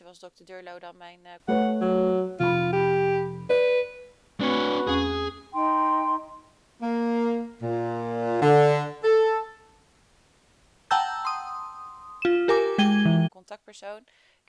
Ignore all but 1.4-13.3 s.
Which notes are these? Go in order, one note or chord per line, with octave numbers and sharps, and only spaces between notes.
A3 B4 C#5 F#5
F#3
F1 F4 B5
G4
B4 D5
A3 C4 D4 F#4 B4 C#5
E2 C#4 G#4 C#6
D#4 G5 C6
A#3
A#2
D3
A4
F#5 G5 A5 A#5 E6 G6
C6 D#6
F4 E7
G4 A#4 G#5 D6
G#3 G5 G#6 D#7 G7
E3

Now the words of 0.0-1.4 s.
was dokter Durlo dan mijn